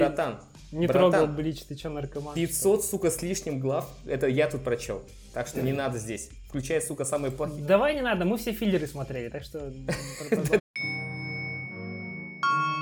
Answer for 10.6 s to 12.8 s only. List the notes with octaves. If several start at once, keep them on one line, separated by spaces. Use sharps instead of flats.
F#2 C3 D#3 C#7
G#2 F#3 A#3
D#2
D3 D#3 C#6 F6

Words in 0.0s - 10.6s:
братан. Не Братан. трогал Блич, ты что, наркоман? 500, сука, с лишним глав, это я тут прочел. Так что не надо здесь. включая, сука, самые плохие. Давай не надо, мы все филлеры смотрели, так что.